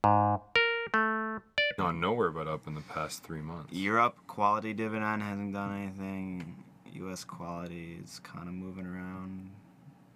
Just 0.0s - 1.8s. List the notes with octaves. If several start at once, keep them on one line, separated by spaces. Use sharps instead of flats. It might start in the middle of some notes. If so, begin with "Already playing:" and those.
G#2
A#4
A3
D5